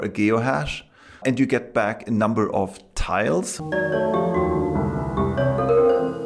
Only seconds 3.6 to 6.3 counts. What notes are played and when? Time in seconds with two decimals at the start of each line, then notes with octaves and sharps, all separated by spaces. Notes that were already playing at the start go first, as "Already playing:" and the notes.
Already playing: D#3
3.72 F#3 D5
3.92 A3 C#5
4.13 F3 G4
4.34 D#2 F#4
4.55 D3
4.75 C2
4.96 E3
5.17 C2 G4
5.37 C3 C#5
5.58 F4 A4
5.69 A#4
5.78 C4
5.89 C5
5.99 E3